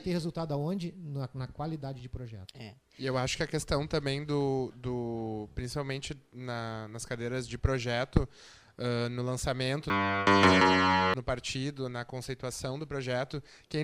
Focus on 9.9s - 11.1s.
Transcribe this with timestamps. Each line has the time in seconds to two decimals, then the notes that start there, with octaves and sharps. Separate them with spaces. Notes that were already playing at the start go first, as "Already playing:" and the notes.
Already playing: G2
10.27 G2
10.43 F#2
10.61 F#2